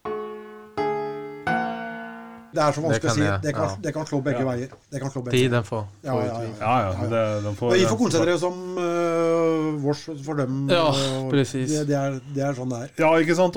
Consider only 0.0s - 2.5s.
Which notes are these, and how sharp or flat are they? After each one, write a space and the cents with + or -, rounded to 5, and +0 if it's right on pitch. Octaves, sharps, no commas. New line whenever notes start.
G#3 +45 F#4 -25 C#6 -5
D3 +0 A3 +5 G#4 +0
F3 -35 A#3 -20 F#5 +15